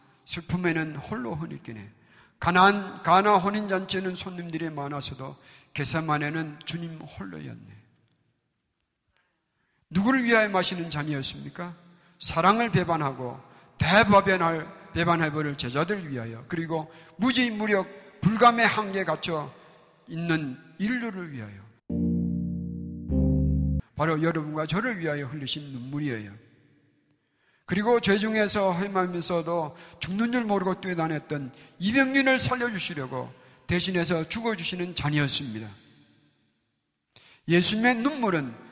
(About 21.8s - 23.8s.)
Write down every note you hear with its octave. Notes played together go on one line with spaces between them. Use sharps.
E2 C#3 F3 A#3 D4
D2 D3 G3 C4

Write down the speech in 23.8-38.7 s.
바로 여러분과 저를 위하여 흘리신 눈물이에요. 그리고 죄 중에서 헤매면서도 죽는 줄 모르고 뛰어다녔던 이병민을 살려주시려고 대신해서 죽어주시는 잔이었습니다. 예수님의 눈물은